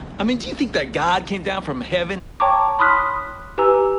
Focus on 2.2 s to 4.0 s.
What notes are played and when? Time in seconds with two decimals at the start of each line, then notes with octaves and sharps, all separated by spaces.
2.40 C#5 G5 A5 A#5 C#6 D6
2.79 B5 C6 D#6 F6 F#6 B6
3.58 G4 B4 G#5 A#5 E6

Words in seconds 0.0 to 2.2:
I mean, do you think that God came down from heaven